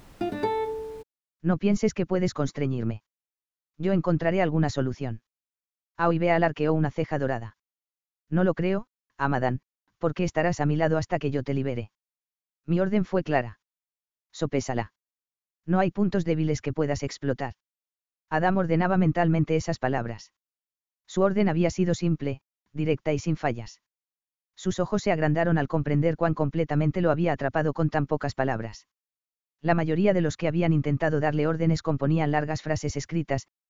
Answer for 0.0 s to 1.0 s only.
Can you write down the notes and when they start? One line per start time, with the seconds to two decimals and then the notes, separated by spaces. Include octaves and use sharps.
0.21 F4
0.32 D4
0.43 A4